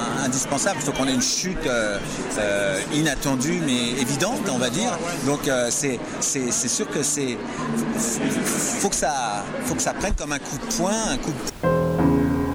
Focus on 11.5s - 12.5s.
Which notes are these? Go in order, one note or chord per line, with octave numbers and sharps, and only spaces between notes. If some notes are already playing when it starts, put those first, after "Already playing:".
E1 C5
E2 C#3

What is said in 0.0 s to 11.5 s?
indispensable, il faut qu'on ait une chute euh, inattendue mais évidente, on va dire. Donc c'est sûr que c'est faut que ça faut que ça prenne comme un coup de poing, un coup de